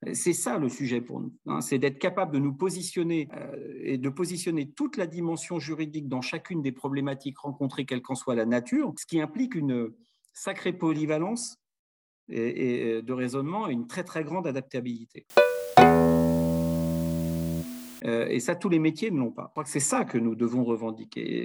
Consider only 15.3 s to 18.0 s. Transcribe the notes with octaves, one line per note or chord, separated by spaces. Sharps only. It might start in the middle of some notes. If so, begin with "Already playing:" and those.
B4 D5
E2 G#4 B4 F#5